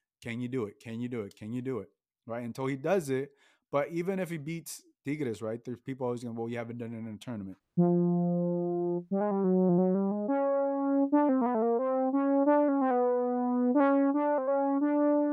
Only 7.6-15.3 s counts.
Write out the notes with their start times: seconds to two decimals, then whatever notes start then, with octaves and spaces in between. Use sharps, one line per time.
7.77 F3
9.11 G3
9.21 G#3
9.31 G3
9.44 F#3
9.69 F3
9.78 F#3
9.95 G3
10.11 G#3
10.28 C#4
11.12 D4
11.29 C4
11.41 A#3
11.46 B3
11.55 A3
11.62 A#3
11.79 C4
12.13 C#4
12.46 D4
12.68 C#4
12.81 C4
12.91 B3
13.75 D4
13.80 C#4
14.14 D4
14.38 C4
14.48 C#4
14.81 D4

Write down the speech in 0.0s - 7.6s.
Can you do it? Can you do it? Can you do it? right? Until he does it. But even if he beats Tigres, right? There's people always going, well, you haven't done it in a tournament.